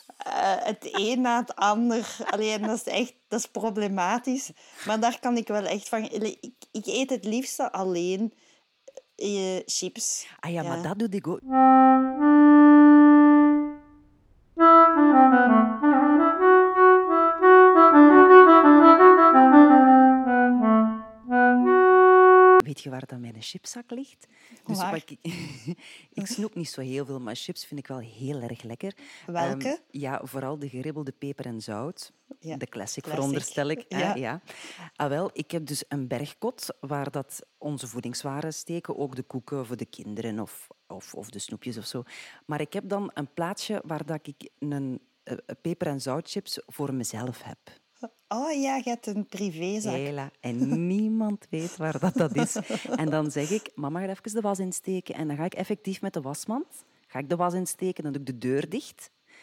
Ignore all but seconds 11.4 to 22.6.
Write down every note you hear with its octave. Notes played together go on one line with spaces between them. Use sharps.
C4
D4
E4
D4
C4
B3
A3
D4
C4
D4
E4
F#4
F#4
E4
F#4
E4
D4
F#4
F#4
E4
D4
E4
F#4
E4
C4
D4
C4
C4
B3
A3
B3
F#4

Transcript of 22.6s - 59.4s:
Weet je waar dat mijn chipszak ligt? Dus Waar? ik, ik snoep niet zo heel veel, maar chips vind ik wel heel erg lekker. Welke? Ehm, ja, vooral de geribbelde peper en zout. Ja, De classic, classic. veronderstel ik. Ja. ja. Ah, wel, ik heb dus een bergkot waar dat onze voedingswaren steken. Ook de koeken voor de kinderen of, of, of de snoepjes of zo. Maar ik heb dan een plaatsje waar dat ik een eh, peper- en zoutchips voor mezelf heb. Oh ja, je hebt een privézak. Hela. En niemand weet waar dat, dat is. En dan zeg ik, mama gaat even de was insteken. En dan ga ik effectief met de wasmand, ga ik de was insteken, dan doe ik de deur dicht.